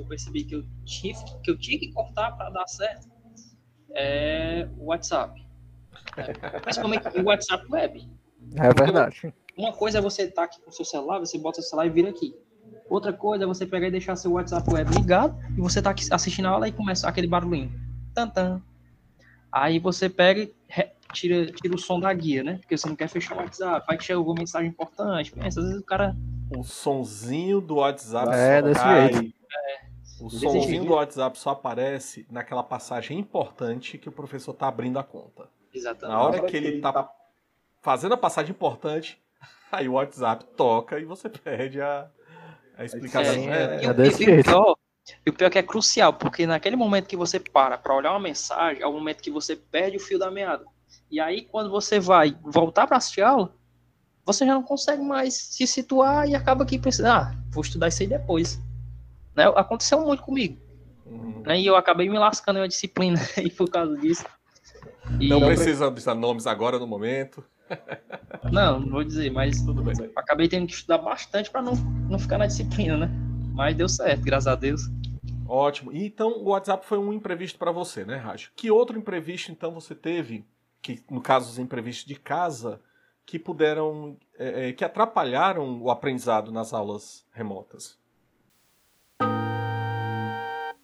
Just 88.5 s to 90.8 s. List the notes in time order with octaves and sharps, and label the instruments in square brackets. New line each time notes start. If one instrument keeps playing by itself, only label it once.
[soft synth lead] A2 [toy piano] C#4 B4 D#6 [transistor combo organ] A#4 G5